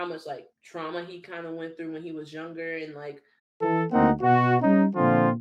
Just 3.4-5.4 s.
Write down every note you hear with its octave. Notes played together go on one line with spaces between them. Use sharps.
E3 A4
D2 A#3 C4 D#4 F#5
B2 F#4
G3 C#4 D#4
A#2 D3 F3 C4 F4